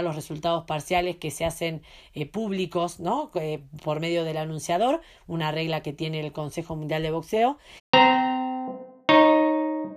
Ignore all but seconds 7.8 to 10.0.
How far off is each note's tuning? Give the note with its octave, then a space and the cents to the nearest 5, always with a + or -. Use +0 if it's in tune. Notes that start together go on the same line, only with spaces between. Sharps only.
C4 -25 A#5 -5
D#4 +0 C#5 -15